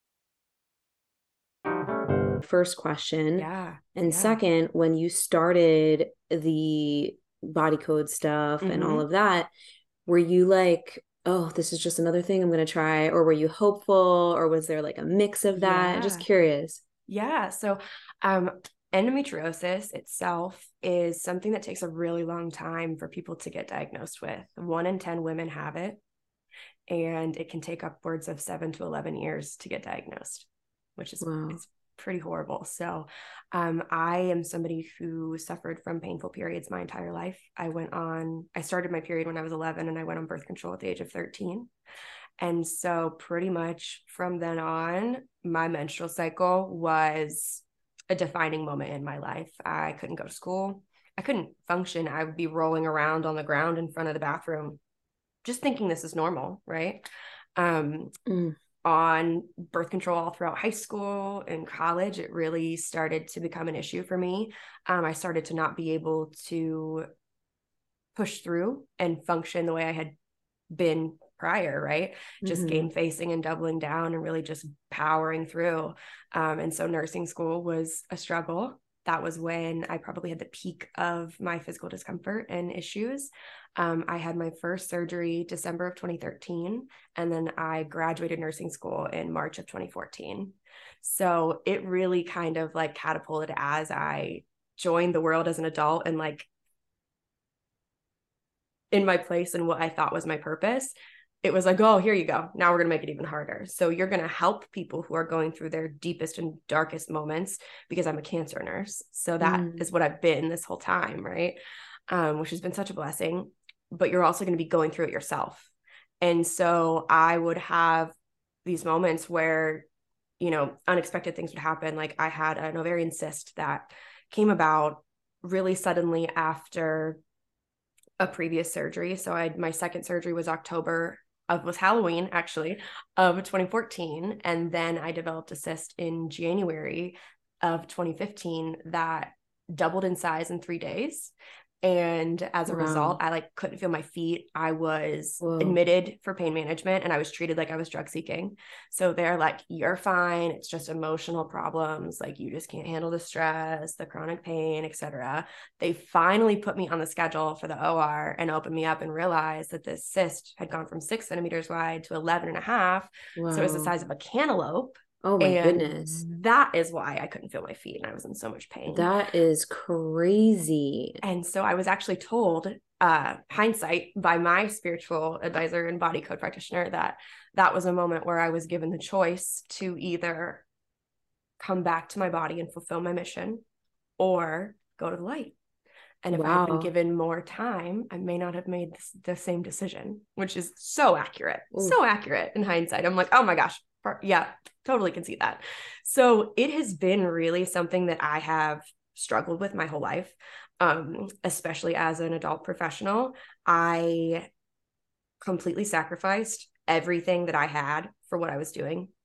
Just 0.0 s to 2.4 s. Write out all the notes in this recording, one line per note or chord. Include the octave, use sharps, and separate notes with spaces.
F3 G3 D#4 F#4 G4
G3 A3 C#4
G1 C2 C5 F5 F#5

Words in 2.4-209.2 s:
first question yeah and yeah. second when you started the body code stuff mm-hmm. and all mm-hmm. of that were you like oh this is just another thing i'm going to try or were you hopeful or was there like a mix of that yeah. just curious yeah. So, um, endometriosis itself is something that takes a really long time for people to get diagnosed with. One in 10 women have it, and it can take upwards of seven to 11 years to get diagnosed, which is wow. it's pretty horrible. So, um, I am somebody who suffered from painful periods my entire life. I went on, I started my period when I was 11 and I went on birth control at the age of 13. And so, pretty much from then on, my menstrual cycle was a defining moment in my life. I couldn't go to school. I couldn't function. I would be rolling around on the ground in front of the bathroom, just thinking this is normal, right? Um, mm. On birth control all throughout high school and college, it really started to become an issue for me. Um, I started to not be able to push through and function the way I had been prior, right? Just mm-hmm. game facing and doubling down and really just powering through. Um, and so nursing school was a struggle. That was when I probably had the peak of my physical discomfort and issues. Um, I had my first surgery December of 2013, and then I graduated nursing school in March of 2014. So it really kind of like catapulted as I joined the world as an adult and like in my place and what I thought was my purpose, it was like, oh, here you go. Now we're going to make it even harder. So you're going to help people who are going through their deepest and darkest moments because I'm a cancer nurse. So that mm. is what I've been this whole time, right? Um, which has been such a blessing. But you're also going to be going through it yourself. And so I would have these moments where, you know, unexpected things would happen. Like I had an ovarian cyst that came about really suddenly after a previous surgery. So I my second surgery was October of was Halloween actually of 2014 and then I developed a cyst in January of 2015 that doubled in size in 3 days and as a wow. result i like couldn't feel my feet. I was Whoa. admitted for pain management and i was treated like i was drug seeking. So they're like you're fine. It's just emotional problems. Like you just can't handle the stress the chronic pain etc they finally put me on the schedule for the or and opened me up and realized that this cyst had gone from six centimeters wide to 11 and a half. Wow. so it was the size of a cantaloupe Oh my and goodness. That is why I couldn't feel my feet and I was in so much pain. That is crazy. And so I was actually told, uh, hindsight by my spiritual advisor and body code practitioner that that was a moment where I was given the choice to either come back to my body and fulfill my mission or go to the light. And if wow. I had been given more time, I may not have made this, the same decision, which is so accurate, Ooh. so accurate in hindsight. I'm like, oh my gosh, yeah, totally can see that. So it has been really something that I have struggled with my whole life, um, especially as an adult professional. I completely sacrificed everything that I had for what I was doing,